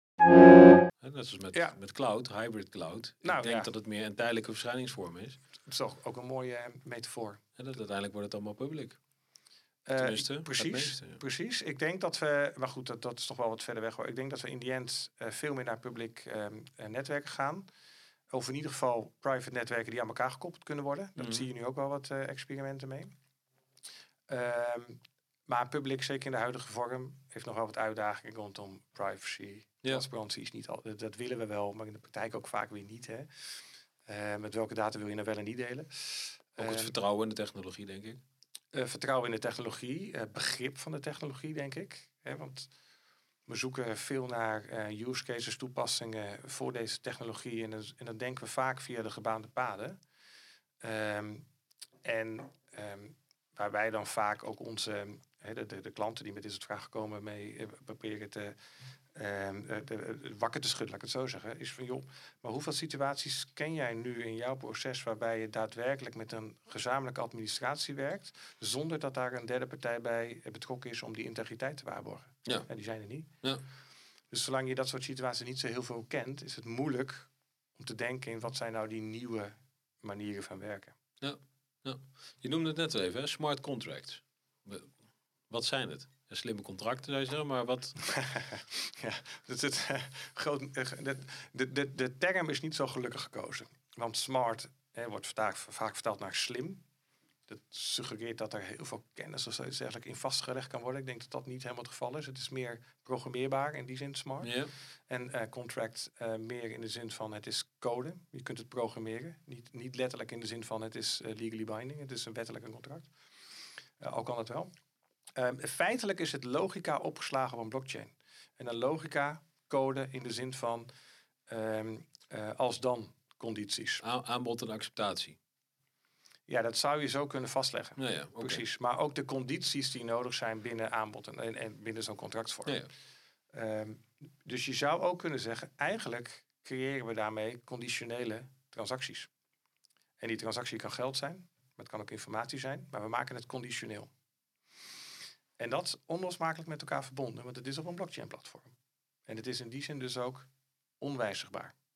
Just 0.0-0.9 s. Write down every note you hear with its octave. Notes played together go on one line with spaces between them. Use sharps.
F#2 F3 G#5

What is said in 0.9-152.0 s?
Net zoals met, met cloud, hybrid cloud. Nou, ik denk dat het meer een tijdelijke verschijningsvorm is. Dat is toch ook een mooie eh, metafoor. En dat uiteindelijk wordt het allemaal publiek. Uh, precies, precies. Ik denk dat we, maar goed, dat, dat is toch wel wat verder weg hoor. Ik denk dat we in die end uh, veel meer naar publiek uh, netwerken gaan. Of in ieder geval private netwerken die aan elkaar gekoppeld kunnen worden. Daar mhm. zie je nu ook wel wat experimenten mee. Ehm, maar publiek, zeker in de huidige vorm, heeft nog wel wat uitdagingen rondom privacy, Transparantie is niet altijd, dat willen we wel, maar in de praktijk ook vaak weer niet. Hè. Uh, met welke data wil je nou wel en niet delen? Ook het uh, vertrouwen in de technologie, denk ik. Uh, vertrouwen in de technologie, begrip van de technologie, denk ik. Hè, want we zoeken veel naar use cases, toepassingen voor deze technologie. En, en dan denken we vaak via de gebaande paden. Um, en um, waarbij dan vaak ook onze de, de, de, klanten die met deze vraag komen mee proberen te wakker te schudden, laat ik het zo zeggen, is van joh, maar hoeveel situaties ken jij nu in jouw proces waarbij je daadwerkelijk met een gezamenlijke administratie werkt, zonder dat daar een derde partij bij betrokken is om die integriteit te waarborgen? Ja. En die zijn er niet. Ja. Dus zolang je dat soort situaties niet zo heel veel kent, is het moeilijk om te denken in wat zijn nou die nieuwe manieren van werken. Ja, ja. je noemde het net even, hè? smart contracts. Wat zijn het? Slimme contracten, zou je zeggen, maar wat... ja, het, het, uh, groot, uh, de, de, de term is niet zo gelukkig gekozen. Want smart hè, wordt vaak, vaak vertaald naar slim. Dat suggereert dat er heel veel kennis of zoiets eigenlijk in vastgelegd kan worden. Ik denk dat dat niet helemaal het geval is. Het is meer programmeerbaar in die zin smart. Yeah. En uh, contract meer in de zin van het is code. Je kunt het programmeren. Niet, niet letterlijk in de zin van het is legally binding. Het is een wettelijk contract. al kan het wel. Um, feitelijk is het logica opgeslagen op een blockchain. En een logica code in de zin van um, uh, als dan condities. aanbod en acceptatie. Ja, dat zou je zo kunnen vastleggen. Ja, ja, Precies. Maar ook de condities die nodig zijn binnen aanbod en, en binnen zo'n contractvorm. Ja, um, dus je zou ook kunnen zeggen, eigenlijk creëren we daarmee conditionele transacties. En die transactie kan geld zijn, maar het kan ook informatie zijn, maar we maken het conditioneel. En dat is onlosmakelijk met elkaar verbonden, want het is op een blockchain-platform. En het is in die zin dus ook onwijzigbaar.